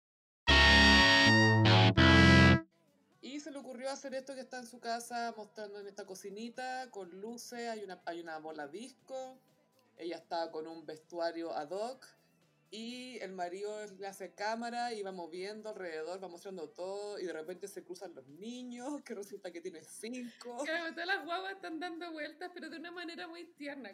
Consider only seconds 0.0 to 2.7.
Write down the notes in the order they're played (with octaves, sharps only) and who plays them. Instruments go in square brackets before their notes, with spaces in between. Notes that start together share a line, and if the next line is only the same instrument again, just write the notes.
[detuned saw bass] C#2 [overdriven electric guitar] C#4 E5 [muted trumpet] A#5
[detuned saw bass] A2
[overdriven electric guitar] F#2
[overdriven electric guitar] C2 [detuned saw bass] F2 [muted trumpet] E4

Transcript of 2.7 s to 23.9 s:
Y se le ocurrió hacer esto que está en su casa mostrando en esta cocinita con luces, hay una, hay una bola disco, ella está con un vestuario ad hoc y el marido le hace cámara y va moviendo alrededor, va mostrando todo y de repente se cruzan los niños, que resulta que tiene cinco. claro, todas las guaguas están dando vueltas, pero de una manera muy tierna.